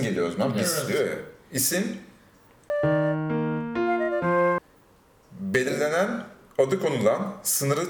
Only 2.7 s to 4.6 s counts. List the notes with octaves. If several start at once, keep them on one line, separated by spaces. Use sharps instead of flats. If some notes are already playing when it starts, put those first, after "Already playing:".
Already playing: D5
D#3
A#3
F4
F5
D#5
D5
F3 C5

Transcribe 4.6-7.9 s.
belirlenen, adı konulan, sınırı